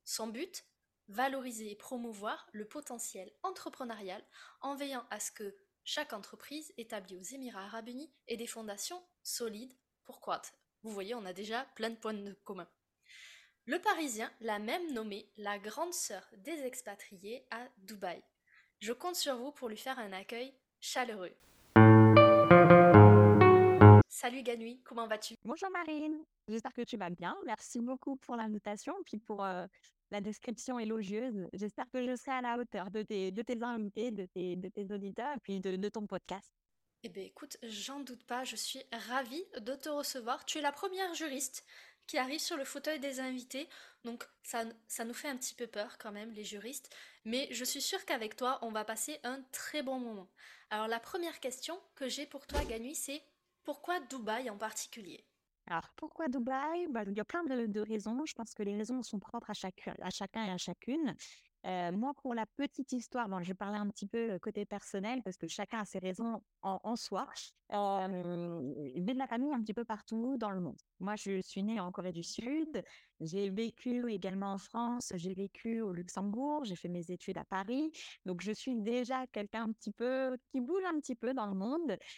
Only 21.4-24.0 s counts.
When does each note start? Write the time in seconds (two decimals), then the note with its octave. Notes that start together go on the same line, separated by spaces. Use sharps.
21.76 A2
22.17 D5
22.51 F3
22.70 F3
22.94 G#2
23.41 F#4
23.81 G#2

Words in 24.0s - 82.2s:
Salut Ganui, comment vas-tu? Bonjour Marine, j'espère que tu vas bien. Merci beaucoup pour l'invitation puis pour euh, la description élogieuse. J'espère que je serai à la hauteur de tes, de tes invités, de tes, de auditeurs, et puis de, ton podcast. Eh bien, écoute, j'en doute pas, je suis ravie de te recevoir. Tu es la première juriste qui arrive sur le fauteuil des invités, donc ça, ça nous fait un petit peu peur quand même, les juristes, mais je suis sûre qu'avec toi, on va passer un très bon moment. Alors, la première question que j'ai pour toi, Ganui, c'est pourquoi Dubaï en particulier? Alors, pourquoi Dubaï? Bah, Il y a plein de, raisons. Je pense que les raisons sont propres à, chacun et à chacune. Euh, moi, pour la petite histoire, je vais parler un petit peu côté personnel parce que chacun a ses raisons en, soi. Euh, j'ai de la famille un petit peu partout dans le monde. Moi, je suis née en Corée du Sud. J'ai vécu également en France. J'ai vécu au Luxembourg. J'ai fait mes études à Paris. Donc, je suis déjà quelqu'un un petit peu qui bouge un petit peu dans le monde.